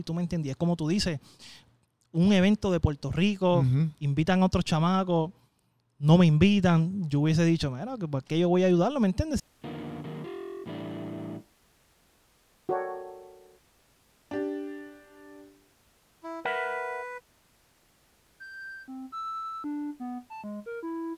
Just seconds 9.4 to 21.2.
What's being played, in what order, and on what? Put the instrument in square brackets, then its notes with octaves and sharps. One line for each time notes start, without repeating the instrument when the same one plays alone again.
[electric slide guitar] F2 D3 D#3 A#3 B3 F4
D#3 F#3 G#3 A#3 C4
F4 G4
A2 E3 G3 A3 D4
[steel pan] F#4 A4 A#4 C#5 D5 G5
[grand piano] D4 G4
[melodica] E4
[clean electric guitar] A#4 E5 F#5 [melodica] B4
[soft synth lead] G6
C4
E6
D4
B3
A5
G#3
A#4
E4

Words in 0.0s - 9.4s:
Tú me entendí. Es como tú dices, un evento de Puerto Rico, invitan a otros chamacos no me invitan, yo hubiese dicho, mira, que ¿por qué yo voy a ayudarlo? ¿Me entiendes?